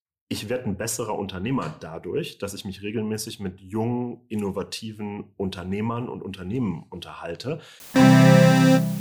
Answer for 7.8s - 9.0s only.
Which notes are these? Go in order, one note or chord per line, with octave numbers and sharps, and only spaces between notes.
C3 E3 G3 C4